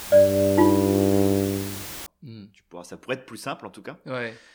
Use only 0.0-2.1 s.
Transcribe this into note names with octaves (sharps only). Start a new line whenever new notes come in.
G2 D5
D#4 F4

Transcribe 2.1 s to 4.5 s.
Mm. Tu pourras, ça pourrait être plus simple en tout cas. Ouais,